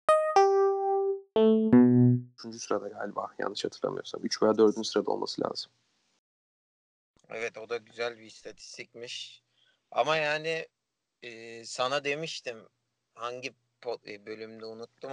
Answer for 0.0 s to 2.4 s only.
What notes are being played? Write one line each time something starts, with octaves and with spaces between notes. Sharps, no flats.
D#5
G4
A3
B2